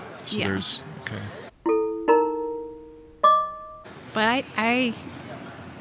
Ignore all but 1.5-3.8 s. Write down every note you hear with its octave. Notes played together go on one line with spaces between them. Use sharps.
E4 A4
D#4 A#4 A#5
D#5 D6